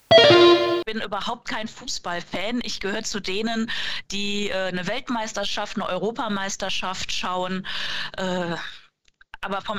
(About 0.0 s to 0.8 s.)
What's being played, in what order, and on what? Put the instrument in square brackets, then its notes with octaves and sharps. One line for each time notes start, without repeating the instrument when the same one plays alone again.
[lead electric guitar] E5
A#4
D5
F4